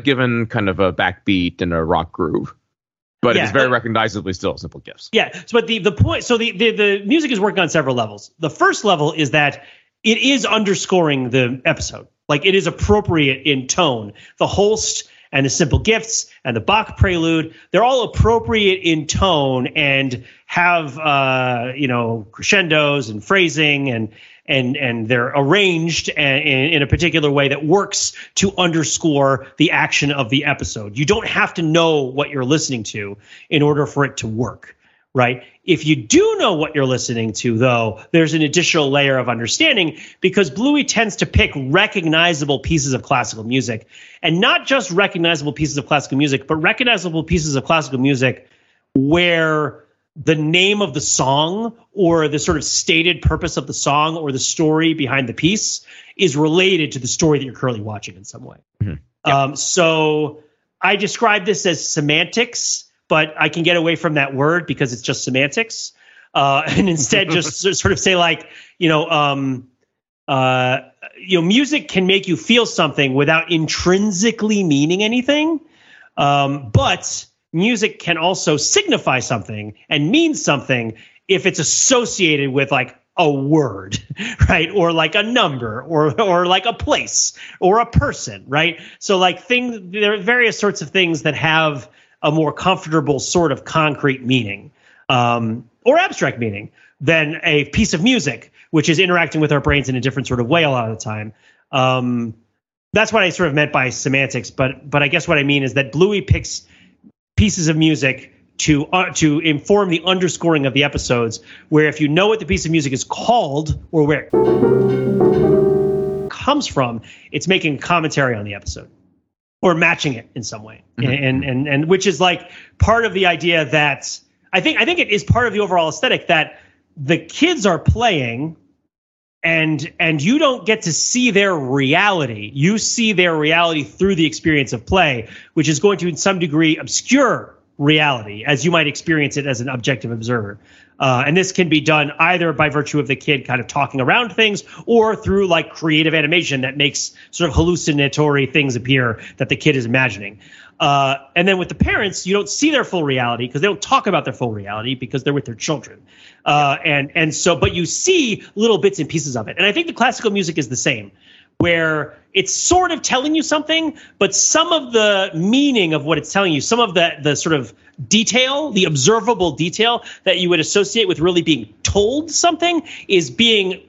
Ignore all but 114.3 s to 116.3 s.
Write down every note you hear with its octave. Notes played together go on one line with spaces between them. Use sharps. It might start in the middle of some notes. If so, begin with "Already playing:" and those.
C2 F#4 A4
C2 F#4 A4
C3 G4 A#4
G3
C4
G3
D#3 F#4 A4
D2
D#4 G4